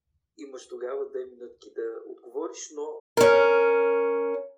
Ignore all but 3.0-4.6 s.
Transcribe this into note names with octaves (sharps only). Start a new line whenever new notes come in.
C#4 A#4